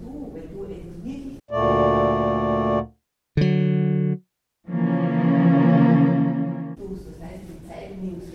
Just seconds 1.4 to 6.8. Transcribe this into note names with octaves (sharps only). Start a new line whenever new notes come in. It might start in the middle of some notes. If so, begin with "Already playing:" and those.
D2 A#2 A3 D5
D3 F#3
C#3 E3 F3 A#3 C#4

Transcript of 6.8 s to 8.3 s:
tust, das heißt, die Zeit nimmst